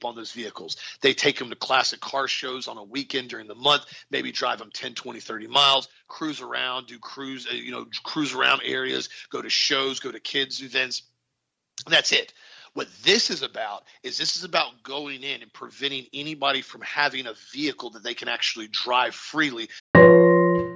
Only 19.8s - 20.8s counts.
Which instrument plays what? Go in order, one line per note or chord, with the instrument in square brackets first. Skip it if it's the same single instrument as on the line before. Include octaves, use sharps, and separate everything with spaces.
[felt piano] F3 B4 C#5 C6 A#6